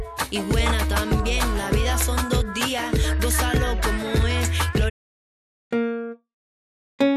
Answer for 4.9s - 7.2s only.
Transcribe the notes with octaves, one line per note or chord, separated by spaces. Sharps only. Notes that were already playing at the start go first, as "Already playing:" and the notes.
A#3
C#4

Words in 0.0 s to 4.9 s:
y buena también. La vida son dos días, gózalo como es.